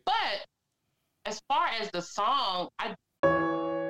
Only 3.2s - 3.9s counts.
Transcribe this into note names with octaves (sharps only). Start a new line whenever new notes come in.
E3 C#5